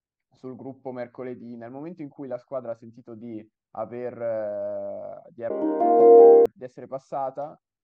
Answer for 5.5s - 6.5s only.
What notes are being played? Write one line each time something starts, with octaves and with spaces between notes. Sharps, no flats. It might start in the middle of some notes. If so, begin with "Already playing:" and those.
Already playing: G#3 C#4 F4 G4 A#4
D#4
A#3 F4
C#4 F4
G#3 G4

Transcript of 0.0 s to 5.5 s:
sul gruppo mercoledì, nel momento in cui la squadra ha sentito di aver, eh, di,